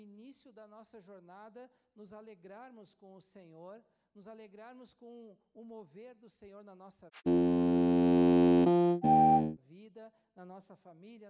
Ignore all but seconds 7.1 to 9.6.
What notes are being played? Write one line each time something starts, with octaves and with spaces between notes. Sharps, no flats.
F2 F4
F3
D#2 G5